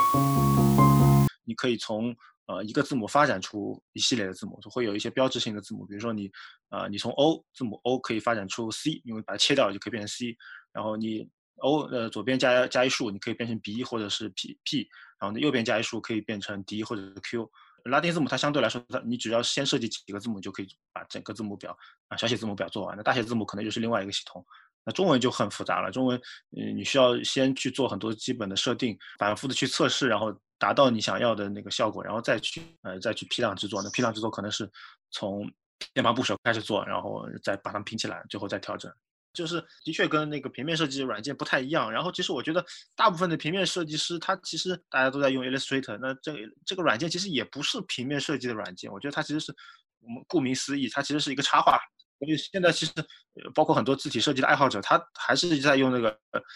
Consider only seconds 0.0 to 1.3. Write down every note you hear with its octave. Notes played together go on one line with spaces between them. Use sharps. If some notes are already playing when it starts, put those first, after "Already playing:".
Already playing: C#6
C#3
C#2
C#2
C#3 C6
C#2